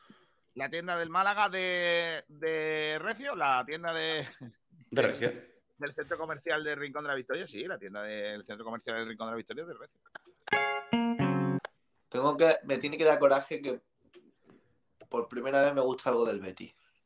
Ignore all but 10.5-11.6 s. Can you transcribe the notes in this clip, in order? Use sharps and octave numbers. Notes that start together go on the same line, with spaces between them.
G#4 C#5 F5
A#3
C#3 F#3 C4